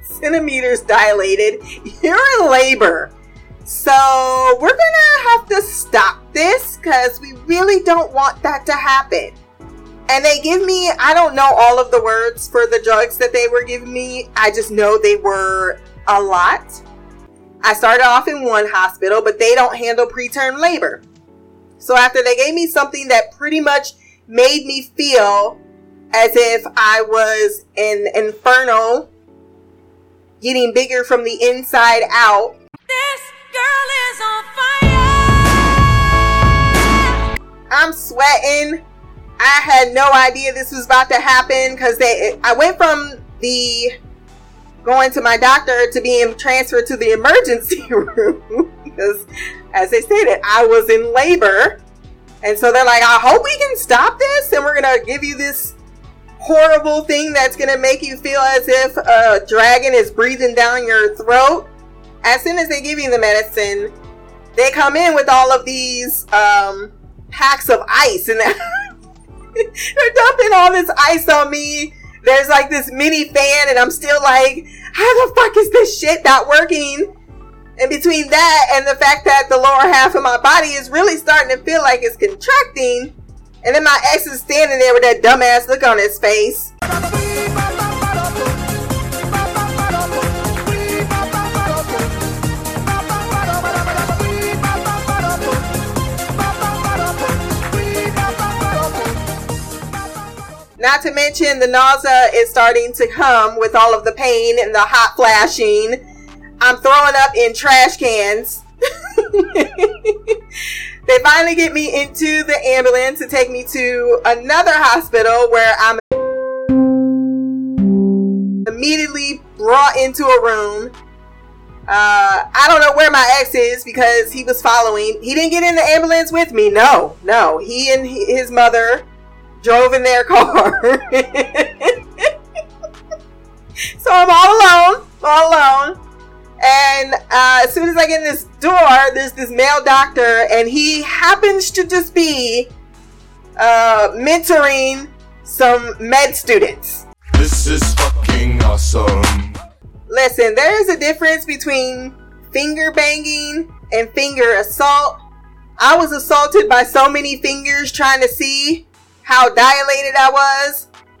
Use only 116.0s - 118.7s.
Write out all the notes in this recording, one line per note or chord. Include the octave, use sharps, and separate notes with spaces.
C5
C4
G3